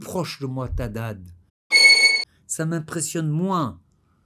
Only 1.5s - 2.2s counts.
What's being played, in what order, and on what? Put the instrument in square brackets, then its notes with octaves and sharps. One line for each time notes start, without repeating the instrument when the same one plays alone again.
[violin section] C#7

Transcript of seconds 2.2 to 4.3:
Ça m'impressionne moins